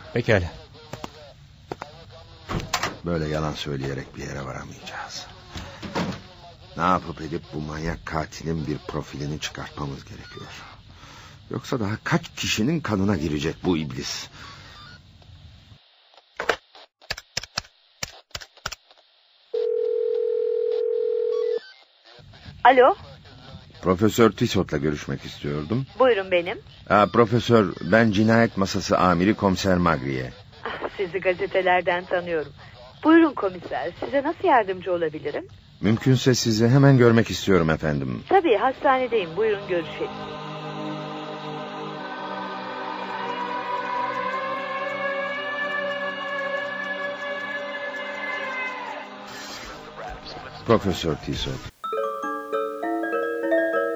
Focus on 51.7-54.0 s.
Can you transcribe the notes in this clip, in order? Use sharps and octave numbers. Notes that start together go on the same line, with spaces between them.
E6
A4 C#5
D6
D4 D6
A4 C#5 E6
E4 F5
D5
A#4 C#5
D5
E4 C#5
E5
D5
A#4 C#5 D5